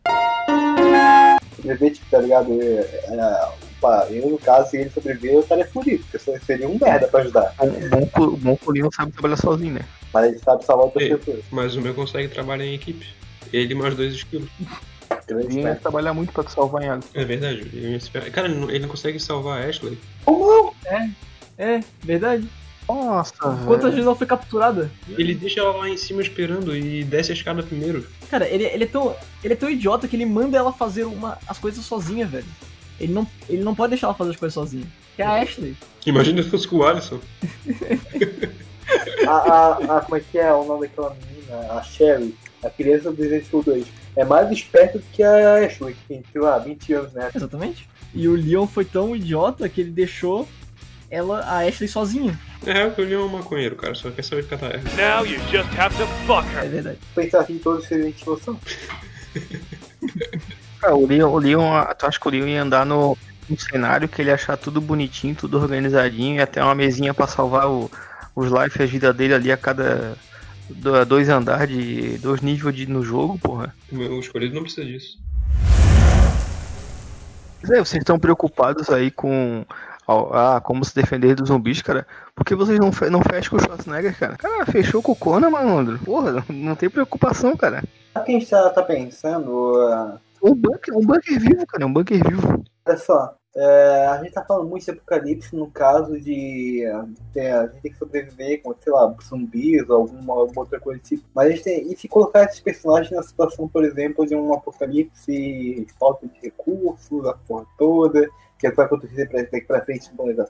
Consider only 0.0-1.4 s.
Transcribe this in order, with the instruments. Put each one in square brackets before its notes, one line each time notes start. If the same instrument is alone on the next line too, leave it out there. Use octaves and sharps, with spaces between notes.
[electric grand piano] F5 A#5
D4 A#5
C#4 F4
[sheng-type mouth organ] G#5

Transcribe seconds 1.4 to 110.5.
sobreviver, tipo, tá ligado? Eu, era- opa, eu, no caso, se ele sobreviver, eu estaria fudido, porque seria um merda pra ajudar. Bom, bom, que o- bom que o Leon sabe trabalhar sozinho, né? Mas ele sabe salvar outras Ei. pessoas. Mas o meu consegue trabalhar em equipe. Ele mais dois esquilos. O Grande Leon ia merda. trabalhar muito pra te salvar em. É verdade. ele Cara, ele não- ele consegue salvar a Ashley. Como não? É, verdade. Nossa, Quantas vezes ela foi capturada? Ele deixa ela lá em cima esperando e desce a escada primeiro. Cara, ele, ele, é tão, ele é tão idiota que ele manda ela fazer uma, as coisas sozinha, velho. Ele não, ele não pode deixar ela fazer as coisas sozinha. Que é a Ashley. Imagina se fosse com o Alisson. A, a, a- como é que é o nome daquela menina? A Sherry, a criança do Resident Evil 2. É mais esperta do que a Ashley, que tem, sei lá, 20 anos, né? Exatamente. E o Leon foi tão idiota que ele deixou ela, a Ashley sozinha. É que o Leon é um maconheiro, cara. Só quer saber catar erva. Now you just have to fuck her. É verdade. Pensar assim, todos Evil são. Cara, o Leon, o Leon, ah, tu acha que o Leon ia andar no, no cenário que ele achar tudo bonitinho, tudo organizadinho e até uma mesinha pra salvar o, os life e a vida dele ali a cada do- dois andares de dois níveis de, no jogo, porra. O escolhido não precisa disso. Pois é, vocês estão preocupados aí com ah, como se defender dos zumbis, cara? Por que vocês não, fe não fecham com o Schwarzenegger, cara? Cara, fechou com o Conan, malandro. Porra, não, tem preocupação, cara. Sabe o que a gente tá, pensando? ah, Um bunker, um bunker vivo, cara, um bunker vivo. Olha só, é, a gente tá falando muito de apocalipse no caso de a gente tem que sobreviver com, sei lá, zumbis ou alguma, alguma outra coisa assim. Mas a gente tem, e se colocar esses personagens na situação, por exemplo, de um apocalipse, falta de recursos, a porra toda, que vai acontecer daqui pra frente no planeta